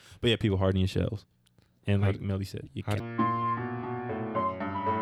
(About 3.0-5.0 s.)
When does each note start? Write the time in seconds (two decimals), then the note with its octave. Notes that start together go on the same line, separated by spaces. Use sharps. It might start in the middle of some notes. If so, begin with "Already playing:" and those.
Already playing: A#2
3.18 A#2 C6
3.57 B2
3.83 B2
4.09 A2
4.35 F#2 C6
4.60 G2
4.74 B5
4.86 A2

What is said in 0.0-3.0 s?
But yeah, people harden your shells, and like Hard- Melly said, you How cack.